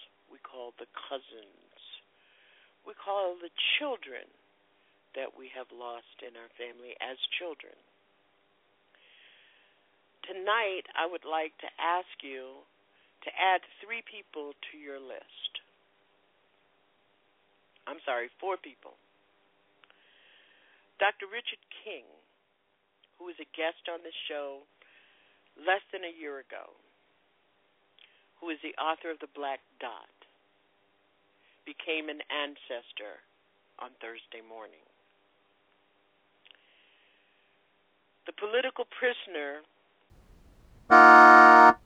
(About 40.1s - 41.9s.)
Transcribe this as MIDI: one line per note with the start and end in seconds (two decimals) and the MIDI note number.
40.91 41.69 58
40.91 41.69 63
40.91 41.69 65
40.91 41.69 70
40.91 41.69 78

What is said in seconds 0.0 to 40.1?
we call the cousins, we call the children that we have lost in our family as children. Tonight, I would like to ask you to add three people to your list. I'm sorry, four people. Dr. Richard King, who was a guest on the show less than a year ago, who is the author of The Black Dot, became an ancestor on Thursday morning. The political prisoner,